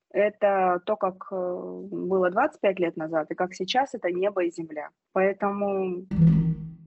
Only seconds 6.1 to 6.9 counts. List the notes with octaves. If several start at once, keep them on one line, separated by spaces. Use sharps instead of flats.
G3
E3
A#3
C4
D#3